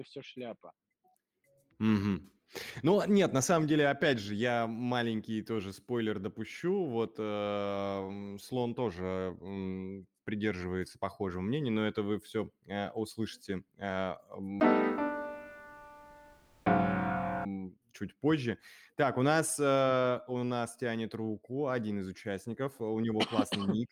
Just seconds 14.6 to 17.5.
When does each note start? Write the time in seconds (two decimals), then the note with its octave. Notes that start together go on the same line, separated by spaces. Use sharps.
14.61 G3 A3 B3 D#4
14.98 D4
16.66 B1 G#2 C#3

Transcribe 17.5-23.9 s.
чуть позже. Так, у нас, э, у нас тянет руку один из участников, у него классный ник,